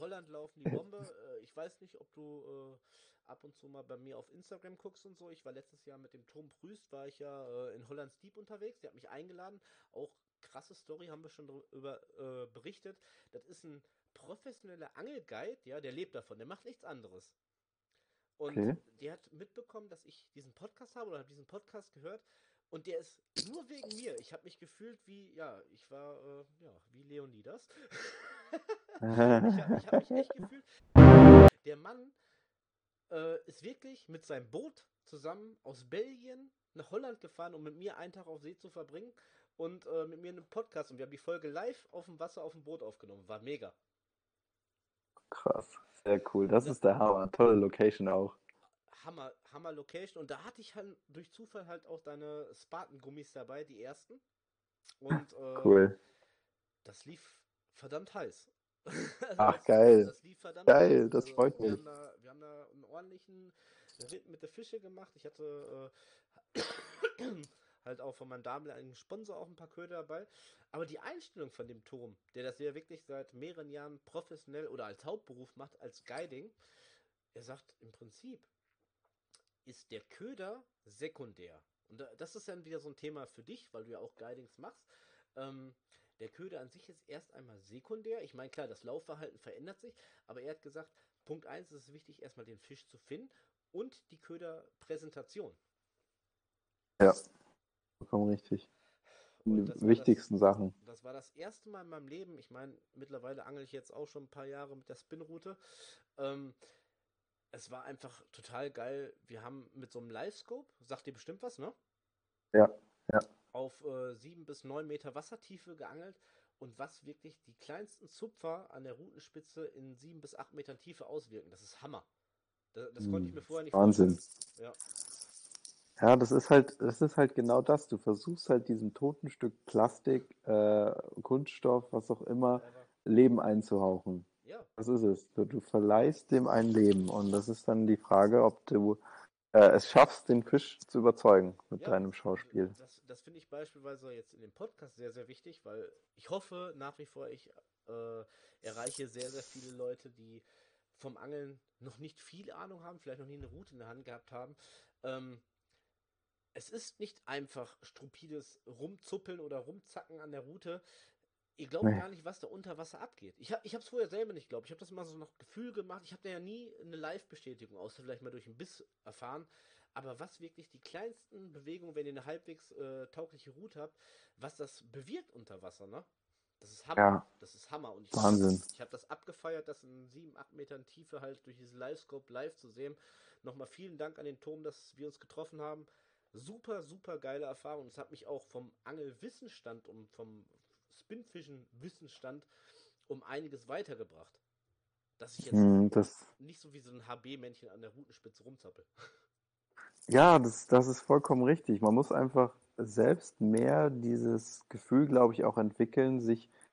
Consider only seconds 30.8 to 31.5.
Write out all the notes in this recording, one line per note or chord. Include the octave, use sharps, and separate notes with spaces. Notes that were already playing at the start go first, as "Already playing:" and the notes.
E2 C3 D#3 G3